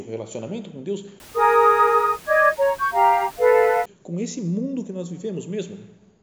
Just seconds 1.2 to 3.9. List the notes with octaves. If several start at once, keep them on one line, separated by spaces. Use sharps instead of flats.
G#4 A#4 D#6
D5 D#5 D6 G#6
C#5 A#5
C#6 G6
G4 F5 A#5
A4 B4 F5